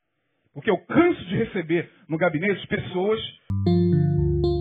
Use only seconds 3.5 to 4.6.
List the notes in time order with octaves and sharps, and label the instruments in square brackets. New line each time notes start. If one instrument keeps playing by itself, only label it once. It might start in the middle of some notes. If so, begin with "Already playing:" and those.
Already playing: [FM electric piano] G2
F3 F4
D3
D2
F4